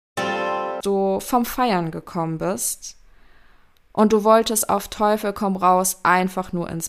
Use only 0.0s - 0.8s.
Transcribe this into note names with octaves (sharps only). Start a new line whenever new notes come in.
G3 C4 F4 A4